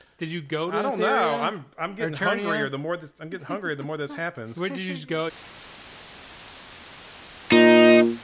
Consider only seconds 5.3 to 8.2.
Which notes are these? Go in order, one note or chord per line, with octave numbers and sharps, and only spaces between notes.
A#2 D#4